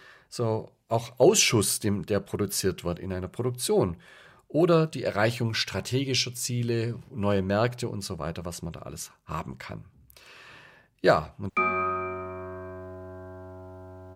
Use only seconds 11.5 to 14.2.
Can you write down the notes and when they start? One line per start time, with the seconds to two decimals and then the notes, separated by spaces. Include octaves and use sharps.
11.57 F#2 D#6 D7